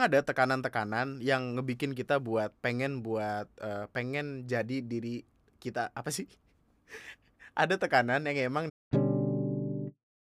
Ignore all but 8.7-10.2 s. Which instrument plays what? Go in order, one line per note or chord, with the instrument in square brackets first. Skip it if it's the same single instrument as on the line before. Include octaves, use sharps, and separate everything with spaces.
[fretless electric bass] B2 D3 G3 C#4